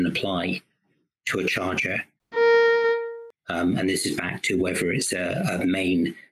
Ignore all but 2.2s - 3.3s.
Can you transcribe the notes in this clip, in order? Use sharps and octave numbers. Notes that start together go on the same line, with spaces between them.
A#4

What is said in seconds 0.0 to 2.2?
apply to a charger.